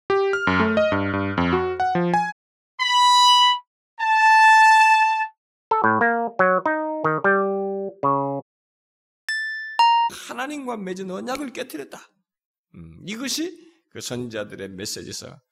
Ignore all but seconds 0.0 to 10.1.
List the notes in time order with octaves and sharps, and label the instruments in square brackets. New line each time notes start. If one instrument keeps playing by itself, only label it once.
[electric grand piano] G4
F6
F#2
A3
D#5
G2
G2
F2
F#4
F#5
F3
G#5
[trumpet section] B5
A5
[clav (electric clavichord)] A4
A2
A#3
F#3
D#4
D#3
G3
C#3
[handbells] A6
A#5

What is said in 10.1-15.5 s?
하나님과 맺은 언약을 깨뜨렸다. 음, 이것이 그 선자들의 메시지에서